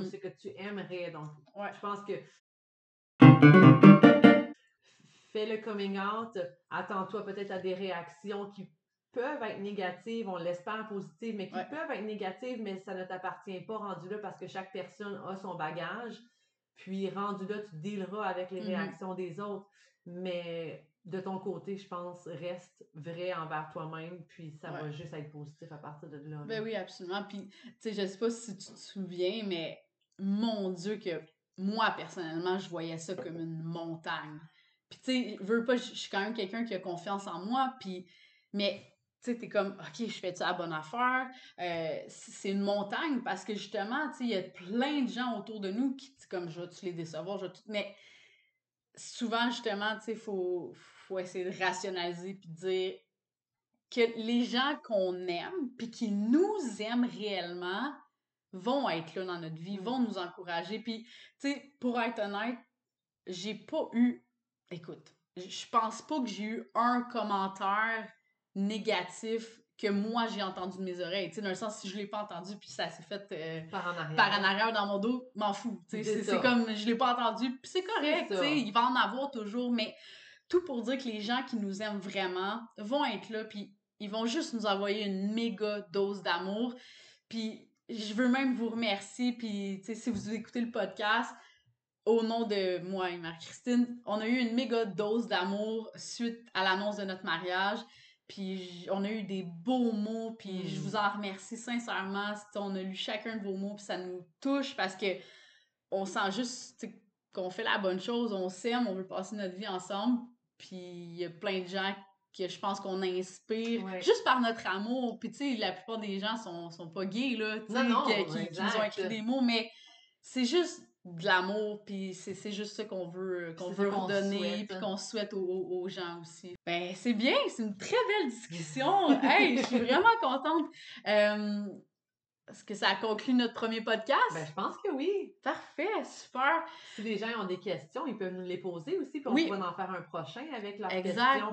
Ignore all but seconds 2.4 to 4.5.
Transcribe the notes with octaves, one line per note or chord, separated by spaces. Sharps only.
C3 D#3
D3
F#3
C3 D#3
D#3 G3
A#3 D4
A#3 D4